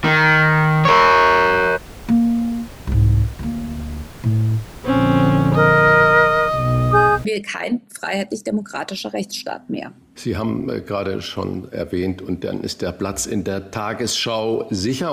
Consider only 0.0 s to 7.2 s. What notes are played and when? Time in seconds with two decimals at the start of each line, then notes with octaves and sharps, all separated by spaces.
0.04 D#3
0.85 A#4 C#5
2.08 A#3
2.87 C2 G#2
3.39 D2 A#3
4.24 A2
4.85 A#1 D3 C4 C#4
5.55 A#4 D#5
6.54 B1
6.91 G#4 D#6 G6